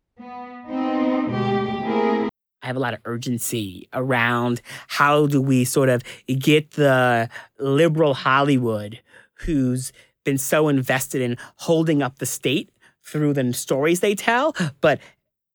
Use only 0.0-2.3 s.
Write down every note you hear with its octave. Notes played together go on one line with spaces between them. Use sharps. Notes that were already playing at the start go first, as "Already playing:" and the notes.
B3
B3 C4 D#4
D2 B2 G#3 G4
A3 A#3 C4 E4 G#4 A#4